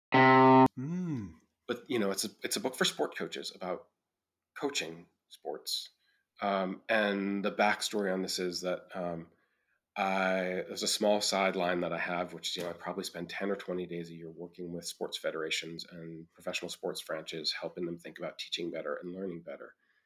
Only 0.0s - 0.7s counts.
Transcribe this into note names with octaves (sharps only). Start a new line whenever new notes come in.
C3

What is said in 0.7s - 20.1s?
Mm. But you know, it's a it's a book for sport coaches about coaching sports. Um, and the backstory on this is that um, I there's a small sideline that I have, which you know I probably spend ten or twenty days a year working with sports federations and professional sports franchises, helping them think about teaching better and learning better.